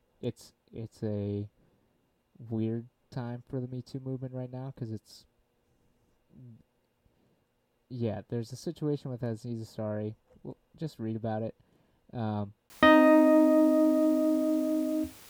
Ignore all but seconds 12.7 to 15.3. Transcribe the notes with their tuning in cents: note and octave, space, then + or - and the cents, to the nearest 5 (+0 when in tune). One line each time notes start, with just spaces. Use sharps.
C4 +0 D#4 +0 D#5 +0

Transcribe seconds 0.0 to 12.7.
it's it's a weird time for the Me Too movement right now because it's yeah. There's a situation with Aziz Ansari. Well, just read about it. Um,